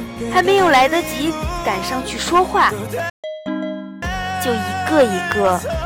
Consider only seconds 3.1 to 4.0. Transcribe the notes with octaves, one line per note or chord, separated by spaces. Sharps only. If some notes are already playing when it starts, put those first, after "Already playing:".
D#5
G3 C4 D#4 D#5
D#5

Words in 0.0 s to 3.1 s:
还没有来得及赶上去说话，